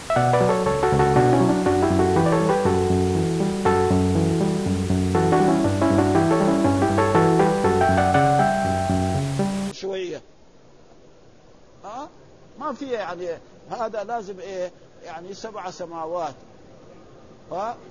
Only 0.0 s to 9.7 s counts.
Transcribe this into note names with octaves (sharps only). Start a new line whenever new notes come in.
E5
B2 D5 F#5
B4 D5
F#3
A4 C#5
C#2 A4 C#5
F#4 A4
C#2
F#4 A4
B2 D4 F#4
C#4 E4
F#3
D4
F#2 D4 F#4
E4 G4
F#2
F#4 A4
E3 G4 B4
D5
A4 C#5
G3
G4 B4
F#2 F#4 A4
F#2
E3
G3
F#2 F#4 A4
F#2
E3
G3
F#2
F#2
E3 F#4 A4
D4 F#4
G3
C#4 E4
G2 D4
C#4 E4
G2
D4 F#4
E3 E4 G4
A4 C#5
G3
C#4 E4
G2 C#4
E4 G4
G2
A4 C#5
E3 F#4 A4
G3 G4 B4
F#2 F#4 A4
E5 G5
F#2
D5 F#5
C#3 D5 F#5
G3 E5 G5
F#2
F#2
C#3
G3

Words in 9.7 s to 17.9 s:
شوية. ها أه؟ ما في يعني هذا لازم إيه؟ يعني سبع سماوات. ها